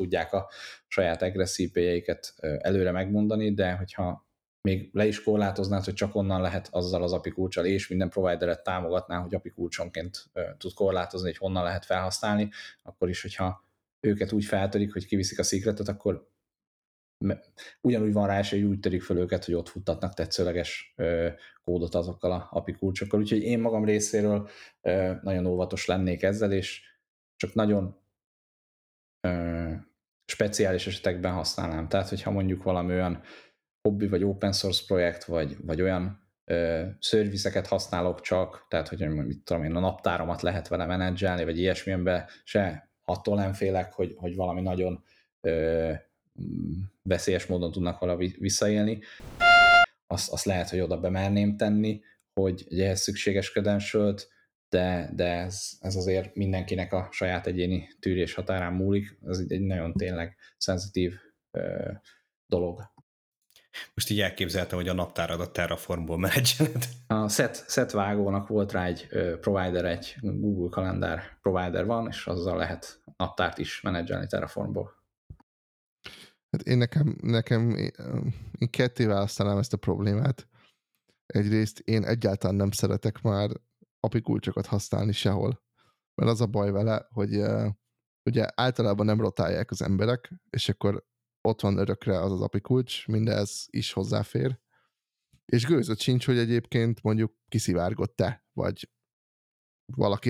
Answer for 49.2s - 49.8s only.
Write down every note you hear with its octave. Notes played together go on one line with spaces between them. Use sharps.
F5